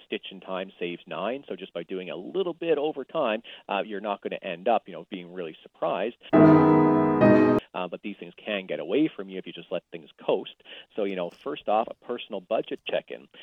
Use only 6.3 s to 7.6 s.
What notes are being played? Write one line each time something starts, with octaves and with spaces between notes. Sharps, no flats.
F#2 D#3 G#3 B3 D#4 E5
B2 G#3 D#4 D#5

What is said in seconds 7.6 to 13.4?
Uh, but these things can get away from you if you just let things coast. So, you know, first off, a personal budget check-in.